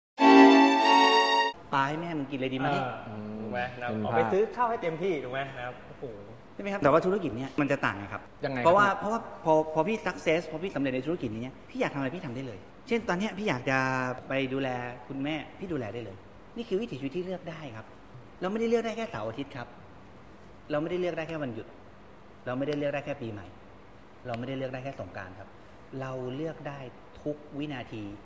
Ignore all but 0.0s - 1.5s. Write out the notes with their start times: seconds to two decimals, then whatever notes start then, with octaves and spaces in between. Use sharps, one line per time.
0.18 A#3 C#4 E4 G4 A5
0.80 A3 C#4 F#4 A4 A#5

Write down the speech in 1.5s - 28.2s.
ปลาให้แม่มึงกินเลยดีไหมเออถูกไหมนะครับเป็นออกไปภาพซื้อข้าวให้เต็มที่ถูกไหมนะครับโอ้โห ใช่ไหมครับแต่ว่าธุรกิจเนี้ยมันจะต่างไงครับยังไงครับเพราะว่าเพราะว่าพอพอพี่ success พอพี่สำเร็จในธุรกิจนี้เนี่ยพี่อยากทำอะไรพี่ทำได้เลย เช่นตอนนี้พี่อยากจะไปดูแลคุณแม่พี่ดูแลได้เลยนี่คือวิถีชีวิตที่เลือกได้ครับเราไม่ได้เลือกได้แค่เสาร์อาทิตย์ครับเราไม่ได้เลือกได้แค่วันหยุดเราไม่ได้เลือกได้แค่ปีใหม่เราไม่ได้เลือกได้แค่สงการครับเราเลือกได้ทุกวินาที